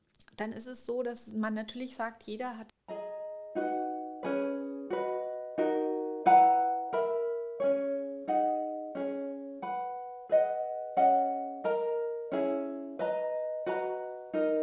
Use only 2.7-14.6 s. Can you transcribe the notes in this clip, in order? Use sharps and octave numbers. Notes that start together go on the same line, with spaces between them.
G#4 D#5 A#5
D#4 F#4 B4 F#5
C#4 G#4 B4
F#4 B4 D#5
D#4 F#4 A#4
E4 B4 F#5 A#5
A#4 E5 B5
C#4 G#4 C#5
D#4 G#4 D#5 F#5
C#4 G#4 C#5
B4 F#5 B5
G#4 B4 D#5 F#5
C#4 G#4 D#5 F#5
A#4 D#5 A#5
C#4 E4 G#4
B4 D#5 A#5
F#4 B4 D#5 A#5
D#4 A#4 D#5